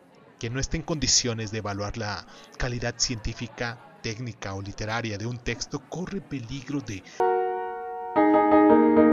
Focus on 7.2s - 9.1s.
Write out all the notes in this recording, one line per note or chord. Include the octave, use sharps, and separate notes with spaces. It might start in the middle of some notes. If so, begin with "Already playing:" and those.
Already playing: F#4 A#4
D#4 G#4
D#4 G#4
D#4 G#4
A#3 D#4
A#3 D#4